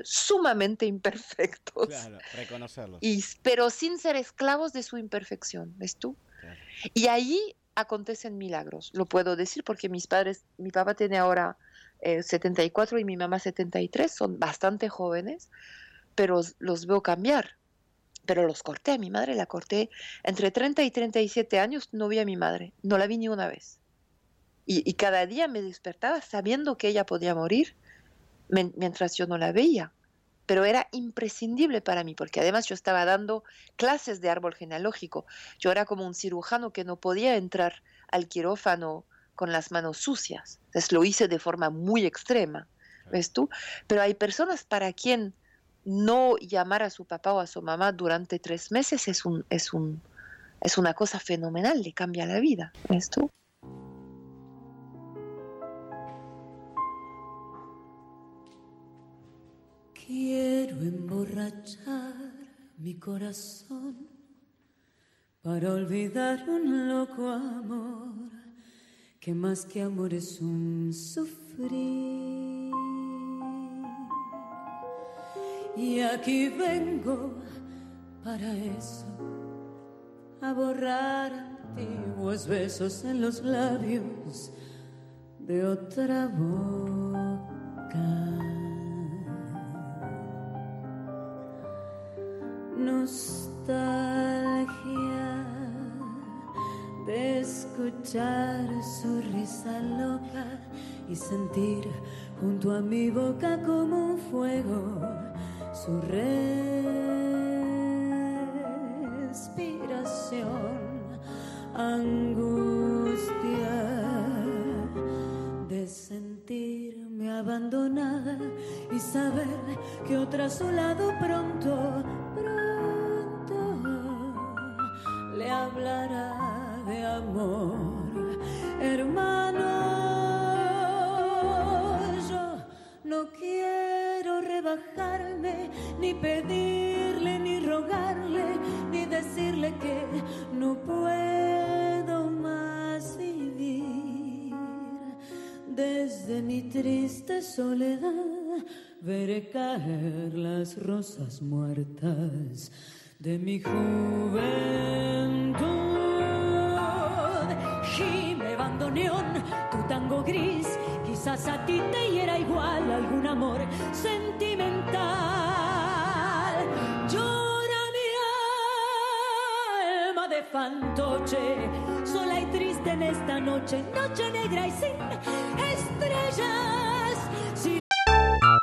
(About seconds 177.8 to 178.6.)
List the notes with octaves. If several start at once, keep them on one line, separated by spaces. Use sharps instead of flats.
G5
C#2 A4 G5 A5
A#2 D6 E6 F6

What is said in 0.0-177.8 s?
sumamente imperfectos. Claro, reconocerlos. Y, pero sin ser esclavos de su imperfección, ¿ves tú? Y ahí acontecen milagros, lo puedo decir porque mis padres, mi papá tiene ahora 74 eh, y mi mamá 73, son bastante jóvenes, pero los veo cambiar pero los corté. A mi madre la corté entre 30 y 37 años, no vi a mi madre, no la vi ni una vez. Y, cada día me despertaba sabiendo que ella podía morir mientras yo no la veía. Pero era imprescindible para mí, porque además yo estaba dando clases de árbol genealógico. Yo era como un cirujano que no podía entrar al quirófano con las manos sucias. Entonces lo hice de forma muy extrema, ¿ves tú? Pero hay personas para quien no llamar a su papá o a su mamá durante tres meses es, un, es, un, es una cosa fenomenal, le cambia la vida. ¿Ves tú? Quiero emborrachar mi corazón para olvidar un loco amor que más que amor es un sufrir. Y aquí vengo para eso, a borrar antiguos besos en los labios de otra boca. Nostalgia de escuchar su risa loca y sentir junto a mi boca como un fuego su respiración, angustia de sentirme abandonada y saber que otra a su lado pronto, pronto le hablará de amor, hermano. Yo no quiero rebajarme ni pedirle, ni rogarle, ni decirle que no puedo más vivir. Desde mi triste soledad veré caer las rosas muertas de mi juventud. Gime bandoneón, tu tango gris, quizás a ti te hiera igual algún amor sentimental. fantoche, sola y triste en esta noche, noche negra y sin estrellas. Si